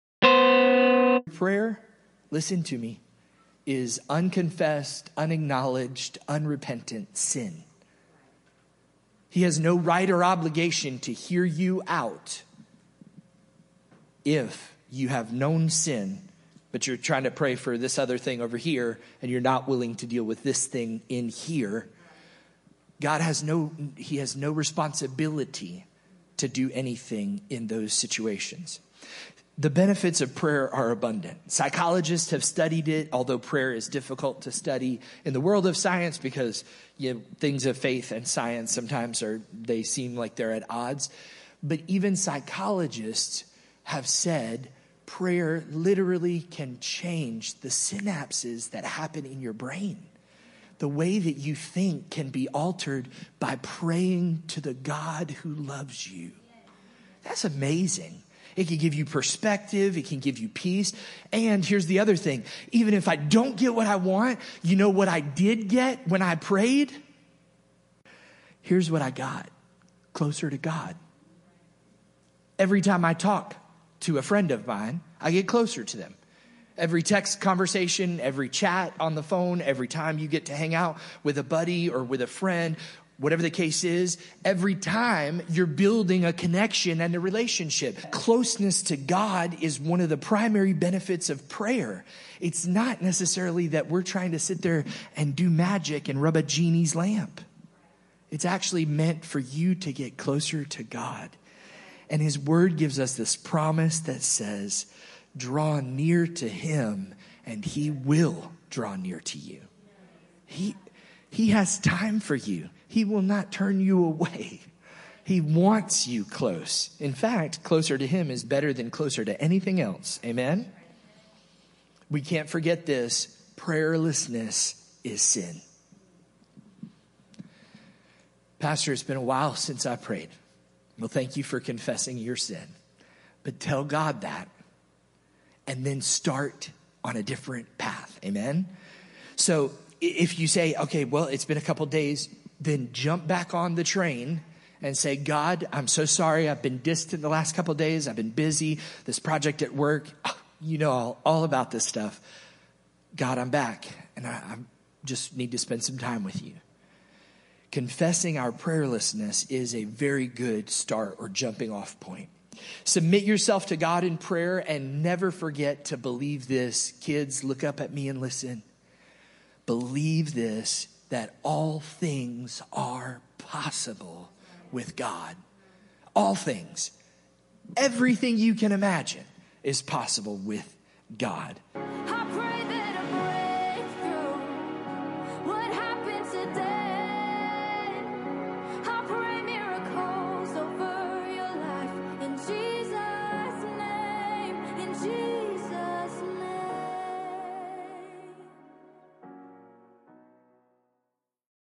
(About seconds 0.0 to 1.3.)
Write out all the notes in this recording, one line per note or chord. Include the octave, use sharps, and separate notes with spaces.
B3 C5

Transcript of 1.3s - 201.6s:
prayer, listen to me, is unconfessed, unacknowledged, unrepentant sin. He has no right or obligation to hear you out if you have known sin, but you're trying to pray for this other thing over here and you're not willing to deal with this thing in here. God has no, he has no responsibility to do anything in those situations. The benefits of prayer are abundant. Psychologists have studied it, although prayer is difficult to study in the world of science because you know, things of faith and science sometimes are, they seem like they're at odds. But even psychologists have said prayer literally can change the synapses that happen in your brain. The way that you think can be altered by praying to the God who loves you. That's amazing. It can give you perspective. It can give you peace. And here's the other thing. Even if I don't get what I want, you know what I did get when I prayed? Here's what I got. Closer to God. Every time I talk to a friend of mine, I get closer to them. Every text conversation, every chat on the phone, every time you get to hang out with a buddy or with a friend whatever the case is, every time you're building a connection and a relationship. Closeness to God is one of the primary benefits of prayer. It's not necessarily that we're trying to sit there and do magic and rub a genie's lamp. It's actually meant for you to get closer to God. And His Word gives us this promise that says, draw near to Him and He will draw near to you. He, he has time for you. He will not turn you away. He wants you close. In fact, closer to Him is better than closer to anything else. Amen? We can't forget this. Prayerlessness is sin. Pastor, it's been a while since I prayed. Well, thank you for confessing your sin. But tell God that and then start on a different path. Amen? So if you say, okay, well, it's been a couple days, then jump back on the train and say, God, I'm so sorry. I've been distant the last couple days. I've been busy. This project at work, ah, you know all, all about this stuff. God, I'm back and I, I just need to spend some time with you. Confessing our prayerlessness is a very good start or jumping off point. Submit yourself to God in prayer and never forget to believe this. Kids, look up at me and listen. Believe this that all things are possible with God. All things. Everything you can imagine is possible with God.